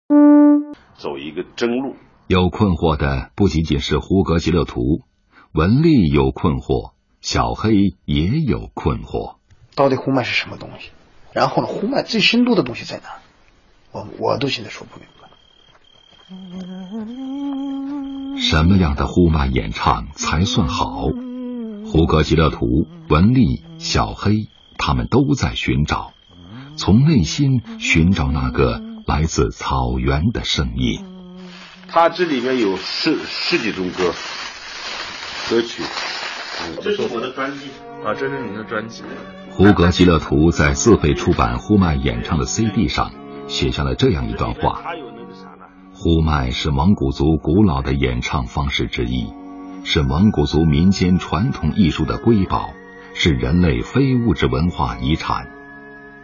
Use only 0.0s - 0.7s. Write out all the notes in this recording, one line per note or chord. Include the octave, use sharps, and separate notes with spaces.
D4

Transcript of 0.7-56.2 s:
走一个正路。有困惑的不仅仅是胡格吉勒图，文丽有困惑，小黑也有困惑。到底呼麦是什么东西？然后呢，呼麦最深度的东西在哪？我我都现在说不明白。什么样的呼麦演唱才算好？胡格吉勒图、文丽、小黑，他们都在寻找。从内心寻找那个来自草原的声音。它这里面有十十几种歌歌曲。这是我的专辑啊，这是您的专辑。胡格吉勒图在自费出版呼麦演唱的 CD 上 写下了这样一段话：呼麦是蒙古族古老的演唱方式之一，是蒙古族民间传统艺术的瑰宝，是人类非物质文化遗产。